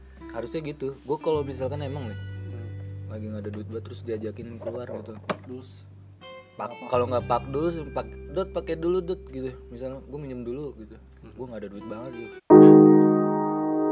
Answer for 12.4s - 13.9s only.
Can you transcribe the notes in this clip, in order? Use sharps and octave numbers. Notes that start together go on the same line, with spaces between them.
D#3 G#3 D#4 F#4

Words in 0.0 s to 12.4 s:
harusnya gitu gue kalau misalkan emang nih lagi nggak ada duit buat terus diajakin keluar gitu dus pak kalau nggak pak dulu pak dot pakai dulu dot gitu. Misalnya gue minjem dulu gitu. Gue nggak ada duit banget gitu.